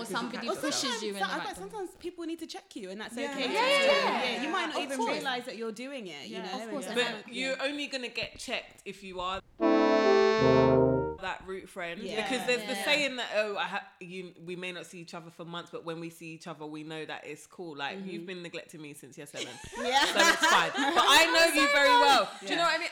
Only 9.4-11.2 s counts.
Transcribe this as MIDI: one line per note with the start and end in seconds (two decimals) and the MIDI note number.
9.61 10.79 57
9.61 10.14 60
9.61 10.14 62
9.61 10.14 64
10.04 10.30 67
10.40 11.13 39
10.40 10.97 48
10.40 11.13 70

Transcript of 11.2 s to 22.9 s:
that root friend Yeah. because there's the Yeah. saying that oh I ha- you we may not see each other for months but when we see each other we know that it's cool like mm-hmm. you've been neglecting me since year seven Yeah. so it's fine but I know you very well do you know what I mean